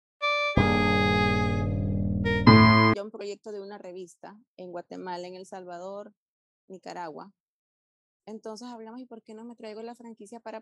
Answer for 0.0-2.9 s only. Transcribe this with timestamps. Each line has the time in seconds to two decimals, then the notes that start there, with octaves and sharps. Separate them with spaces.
0.22 D5
0.57 D#1 G2 A#3 G#4
2.25 A#4
2.47 A2 C6